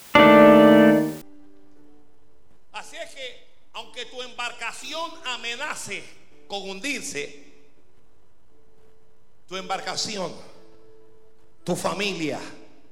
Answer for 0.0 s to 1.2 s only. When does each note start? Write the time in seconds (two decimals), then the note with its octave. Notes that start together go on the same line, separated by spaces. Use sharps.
0.15 D#2 A3 D4 D5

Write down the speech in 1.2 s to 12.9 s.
Así es que, aunque tu embarcación amenace con hundirse, tu embarcación, tu familia,